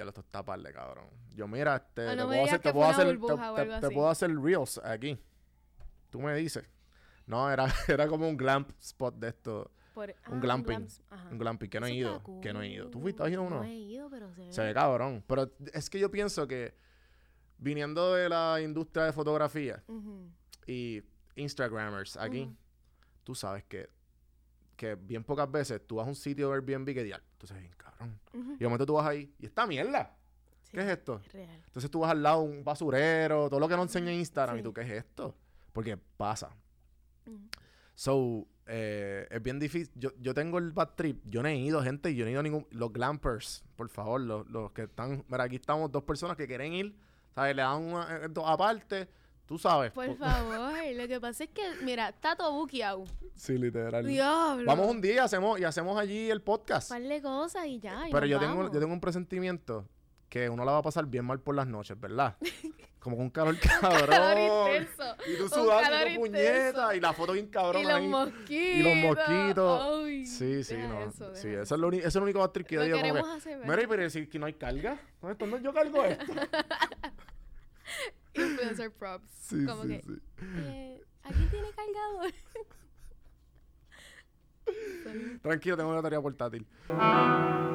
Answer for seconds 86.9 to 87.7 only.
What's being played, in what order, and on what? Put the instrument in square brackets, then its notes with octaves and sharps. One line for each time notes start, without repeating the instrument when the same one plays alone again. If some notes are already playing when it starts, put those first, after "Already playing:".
Already playing: [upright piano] D#3 E3
[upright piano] F#3 [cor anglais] A3
[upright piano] E3 [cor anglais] B3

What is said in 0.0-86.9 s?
lo estoy tapando, cabrón. Yo, mira, te no hacer, te hacer, te- te- te puedo hacer reels aquí. Tú me dices. No, era, era como un glamp spot de esto. Por- un ah, un glamping. Un glamping, que no he ido. Que no he ido. ¿Tú fuiste? ¿Has ido uno? No he ido, pero se ve. Se ve cabrón. Pero es que yo pienso que viniendo de la industria de fotografía Ujú. y Instagramers aquí, tú sabes que, que bien pocas veces tú vas a un sitio de Airbnb que digas, tú sabes, bien cabrón. Y de momento tú vas ahí y esta mierda. Sí, ¿Qué es esto? Es real. Entonces tú vas al lado de un basurero, todo lo que no enseña en Instagram, Sí. y tú, ¿qué es esto? Porque pasa. So, eh, es bien difícil. Yo, yo tengo el bad trip. Yo no he ido, gente, y yo no he ido a ningún. Los glampers, por favor, los, los que están. Mira, aquí estamos dos personas que quieren ir, ¿sabes? Le dan una. eh, dos aparte, tú sabes. Por Por- favor, lo que pasa es que, mira, está todo buqueado. Sí, literal. Diablo. Vamos un día hacemos, y hacemos allí el podcast. Un par de cosas y ya. y Pero yo tengo, yo tengo un presentimiento que uno la va a pasar bien mal por las noches, ¿verdad? Como con un calor cabrón. calor intenso. Y tú sudando tu puñeta. Y la foto bien cabrón Y los ahí. mosquitos. Y los mosquitos. Ay, sí, sí, no. eso, sí, eso es lo, eso es lo único bad trip que yo digo. como Mira, ¿verdad? pero decir que no hay carga. ¿Dónde está? ¿Dónde yo cargo esto? Influencer props. Sí, Como sí, que, sí. eh, ¿Aquí tiene cargador? Tranquilo, tengo una tarea portátil.